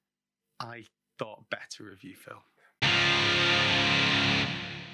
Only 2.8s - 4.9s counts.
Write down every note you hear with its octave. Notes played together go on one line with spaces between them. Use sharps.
C#2 F3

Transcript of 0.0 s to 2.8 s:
I thought better of you, Phil.